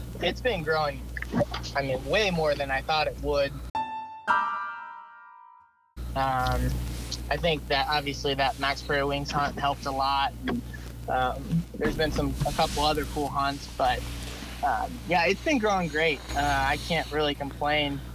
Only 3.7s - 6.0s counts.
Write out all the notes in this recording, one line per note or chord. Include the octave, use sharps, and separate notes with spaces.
A5
A#5 B5 D6 E6 F6 G6